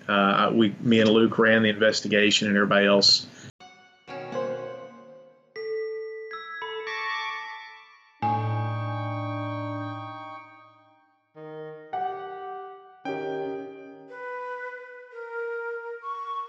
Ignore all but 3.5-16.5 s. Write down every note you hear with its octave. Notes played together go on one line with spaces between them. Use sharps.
F#5
B2 D#3 C#4
A#3 C5 F#5
A4 B6
E6 G#6 B6
A4 B5
A5 C#6 D6 A#6 B6
A2 D4 D#4 G5 G#5 C#6
D#3
G4 F#5
D#3 C#4 G4 G5
B4
A#4
C#6